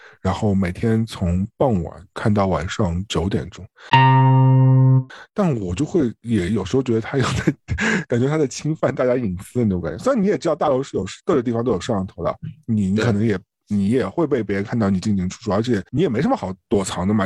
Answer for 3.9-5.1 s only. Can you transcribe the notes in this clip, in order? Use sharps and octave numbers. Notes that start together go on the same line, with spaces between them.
C3 A#5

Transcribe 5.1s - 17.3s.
但我就会也有时候觉得他有在感觉他在侵犯大家隐私的那种感觉，虽然你也知道大楼是有各个地方都有摄像头的，你你可能也。你也会被别人看到你进进出出，而且你也没什么好躲藏的嘛。